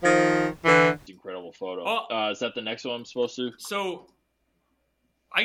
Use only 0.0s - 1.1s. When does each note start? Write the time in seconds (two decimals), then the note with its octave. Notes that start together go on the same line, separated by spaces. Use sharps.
0.01 D#3 F3
0.65 D3 E3